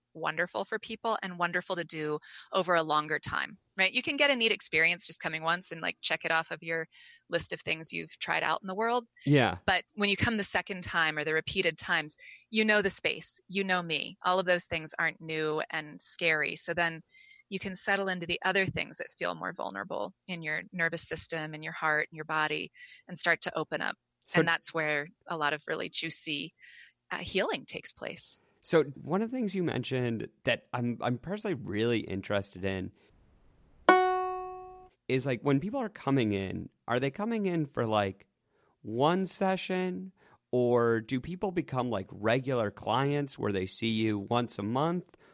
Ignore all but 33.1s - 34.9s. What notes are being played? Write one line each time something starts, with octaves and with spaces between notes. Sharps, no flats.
F#4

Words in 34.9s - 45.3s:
is like when people are coming in, are they coming in for like one session or do people become like regular clients where they see you once a month